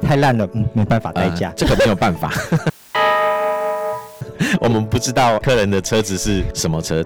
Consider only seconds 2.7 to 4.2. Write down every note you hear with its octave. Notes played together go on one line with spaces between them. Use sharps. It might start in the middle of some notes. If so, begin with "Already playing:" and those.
A4 D#5 G#5 B5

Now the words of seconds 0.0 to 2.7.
太烂了，嗯，没办法代驾，这个没有办法，